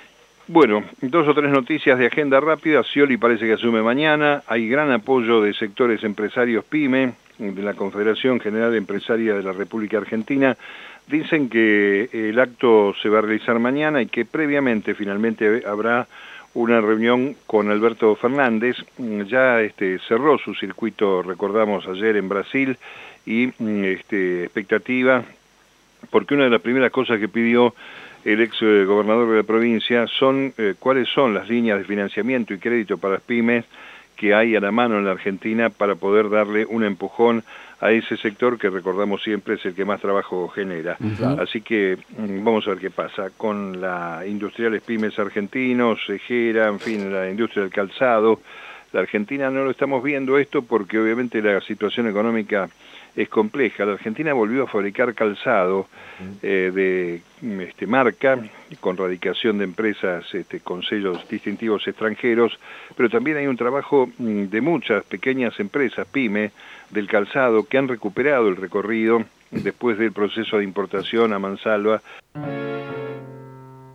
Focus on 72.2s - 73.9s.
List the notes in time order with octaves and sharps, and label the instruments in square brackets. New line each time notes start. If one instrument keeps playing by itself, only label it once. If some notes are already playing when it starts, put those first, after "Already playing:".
[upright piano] D3
[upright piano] C#3 [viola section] A3 C#4 F4 A4 C#5
[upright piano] C3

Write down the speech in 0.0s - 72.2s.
Bueno, dos o tres noticias de agenda rápida. Scioli parece que asume mañana. Hay gran apoyo de sectores empresarios PYME, de la Confederación General Empresaria de la República Argentina. Dicen que el acto se va a realizar mañana y que previamente finalmente habrá una reunión con Alberto Fernández, mm, ya este, cerró su circuito, recordamos ayer en Brasil, y mm, este, expectativa, porque una de las primeras cosas que pidió el ex eh, gobernador de la provincia son eh, cuáles son las líneas de financiamiento y crédito para las pymes que hay a la mano en la Argentina para poder darle un empujón a ese sector que recordamos siempre es el que más trabajo genera. Así que mm, vamos a ver qué pasa con la industriales pymes argentinos, Cejera, en fin, la industria del calzado. La Argentina no lo estamos viendo esto porque obviamente la situación económica es compleja. La Argentina volvió a fabricar calzado eh, de este, marca, con radicación de empresas este, con sellos distintivos extranjeros, pero también hay un trabajo mm, de muchas pequeñas empresas, pyme, del calzado, que han recuperado el recorrido después del proceso de importación a mansalva